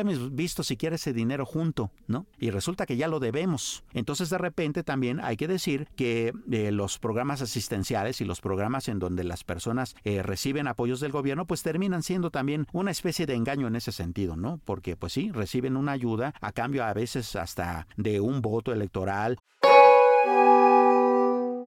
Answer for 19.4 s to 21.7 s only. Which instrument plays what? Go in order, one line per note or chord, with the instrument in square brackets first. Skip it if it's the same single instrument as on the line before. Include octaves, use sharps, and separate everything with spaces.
[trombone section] B4 [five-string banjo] C#5 [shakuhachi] G#5
[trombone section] B3 [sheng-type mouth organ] G4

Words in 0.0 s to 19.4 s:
hemos visto siquiera ese dinero junto, ¿no? Y resulta que ya lo debemos. Entonces de repente también hay que decir que eh, los programas asistenciales y los programas en donde las personas eh, reciben apoyos del gobierno pues terminan siendo también una especie de engaño en ese sentido, ¿no? Porque pues sí, reciben una ayuda a cambio a veces hasta de un voto electoral